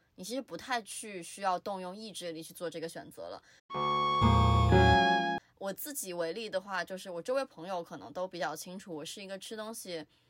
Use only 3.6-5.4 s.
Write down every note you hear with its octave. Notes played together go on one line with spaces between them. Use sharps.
D2 C#6
D#2 A2 F3 G#3 A#3
F#3 C#4 F4 G#5